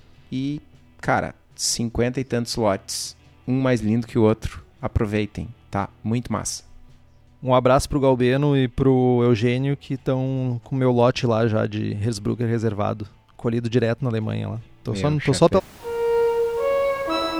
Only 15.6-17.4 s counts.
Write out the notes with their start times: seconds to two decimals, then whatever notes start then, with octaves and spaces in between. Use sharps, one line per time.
15.84 A#4
16.59 C#5
17.08 E4 E6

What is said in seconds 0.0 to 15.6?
E, cara, 50 e tantos lotes, um mais lindo que o outro. Aproveitem, tá? Muito massa. Um abraço pro Galbeno e pro Eugênio que estão com o meu lote lá já de Hersbrucker reservado, colhido direto na Alemanha lá. Tô só, Meu tô só chapéu.